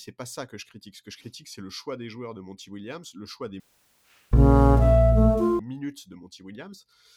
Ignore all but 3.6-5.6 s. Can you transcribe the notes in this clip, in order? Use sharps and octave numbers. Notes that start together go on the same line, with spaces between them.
A#1 C#3
E5
A3
F4